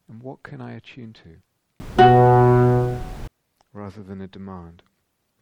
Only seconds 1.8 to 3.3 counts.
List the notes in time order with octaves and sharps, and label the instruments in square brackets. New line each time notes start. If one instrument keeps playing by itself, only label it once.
[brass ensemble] B2 [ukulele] F#4